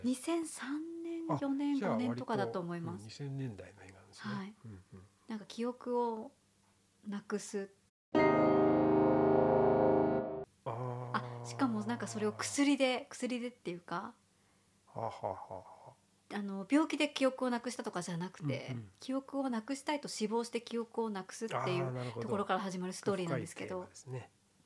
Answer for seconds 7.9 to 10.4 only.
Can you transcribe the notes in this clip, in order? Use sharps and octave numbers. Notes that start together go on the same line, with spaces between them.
D#2 G#2 C3 D#4 C7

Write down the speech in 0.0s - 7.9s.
2003 年あ4年5じゃあ割年とかだと思います。うん2000年代の映画ですね。はい。うんうん。なんか記憶をなくす。